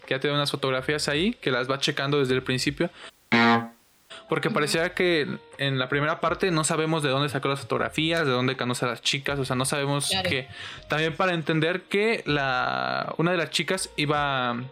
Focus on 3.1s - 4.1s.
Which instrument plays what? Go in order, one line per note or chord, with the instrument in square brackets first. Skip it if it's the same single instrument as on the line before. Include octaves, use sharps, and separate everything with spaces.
[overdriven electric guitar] A#2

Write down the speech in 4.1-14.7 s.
Porque parecía que en la primera parte no sabemos de dónde sacó las fotografías, de dónde conoce a las chicas. O sea, no sabemos que. También para entender que la una de las chicas iba.